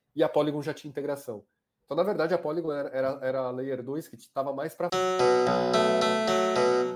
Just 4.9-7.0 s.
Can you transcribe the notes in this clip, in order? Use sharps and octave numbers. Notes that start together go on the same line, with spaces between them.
F#3
B2
B1
A3
A3
F#3
B2